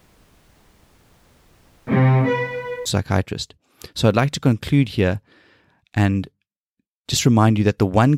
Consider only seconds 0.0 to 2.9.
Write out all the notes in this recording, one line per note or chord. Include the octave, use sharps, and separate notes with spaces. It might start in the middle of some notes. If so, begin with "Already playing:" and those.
C3
B4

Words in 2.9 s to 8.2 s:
or psychiatrist. So I'd like to conclude here and just remind you that the one